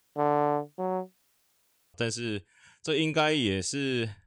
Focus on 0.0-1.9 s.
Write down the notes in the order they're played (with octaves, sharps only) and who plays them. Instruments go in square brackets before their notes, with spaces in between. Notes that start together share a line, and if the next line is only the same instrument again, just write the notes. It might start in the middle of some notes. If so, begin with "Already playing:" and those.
[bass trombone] D3
F#3